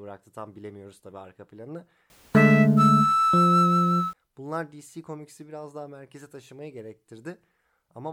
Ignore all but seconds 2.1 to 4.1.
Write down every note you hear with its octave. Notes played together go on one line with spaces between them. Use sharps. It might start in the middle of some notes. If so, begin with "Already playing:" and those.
D3 G#3 A3 E5
E6
F3